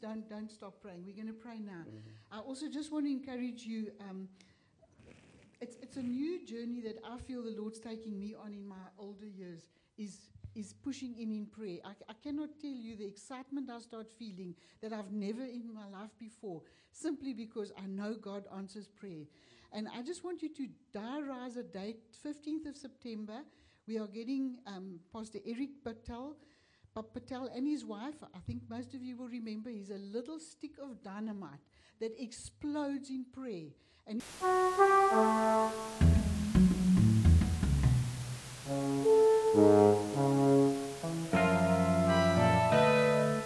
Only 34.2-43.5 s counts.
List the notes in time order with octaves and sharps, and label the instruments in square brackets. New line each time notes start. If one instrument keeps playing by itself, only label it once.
[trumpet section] F#4
G4
A3
[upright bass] E2
G#3
F#3
F#3
A2
E2
B3
C#2
B2
[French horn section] C#3
A4
G#2
C#3
[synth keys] E3
[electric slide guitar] F#2 F3 F4 [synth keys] A#4 [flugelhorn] E5
[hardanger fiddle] G4 B5
[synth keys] A#2 D5 [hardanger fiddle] A4
[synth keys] D3 D#5 [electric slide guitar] A3 [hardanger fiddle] B4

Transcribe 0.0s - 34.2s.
don't don't stop praying. We're going to pray now. I also just want to encourage you. Um, it's it's a new journey that I feel the Lord's taking me on in my older years. Is is pushing in in prayer. I, I cannot tell you the excitement I start feeling that I've never in my life before, simply because I know God answers prayer. And I just want you to diarize a date, 15th of September. We are getting um, Pastor Eric Patel, Pa- Patel and his wife. I think most of you will remember he's a little stick of dynamite that explodes in prayer. And